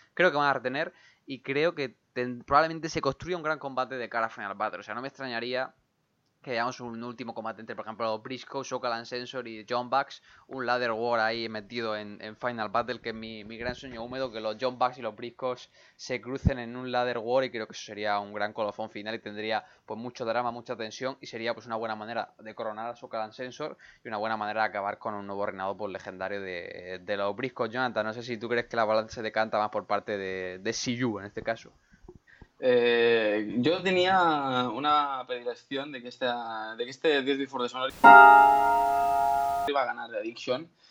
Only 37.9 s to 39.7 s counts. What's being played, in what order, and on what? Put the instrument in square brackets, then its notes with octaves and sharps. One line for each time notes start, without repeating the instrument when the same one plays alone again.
[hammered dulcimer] G#4 E5 F5 A#5